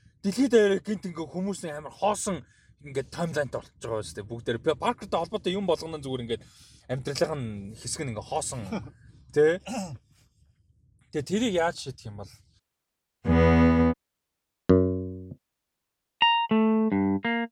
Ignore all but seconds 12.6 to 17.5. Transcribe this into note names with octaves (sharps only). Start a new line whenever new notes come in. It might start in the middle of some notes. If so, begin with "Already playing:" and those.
E2 B3
F#2
A#5
A3
G2
A#3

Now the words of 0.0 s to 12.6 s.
дэлхийд аваа гинт ингээ хүмүүсийн амар хоосон ингээд таймлайнтай болчихж байгаа шүү дээ. Бүгдээр Parker-тай холбоотой юм болгоно зүгээр ингээд амьдралынх нь хэсэг нь ингээ хоосон тий. Тэгээ тэрийг яаж шийдэх юм бол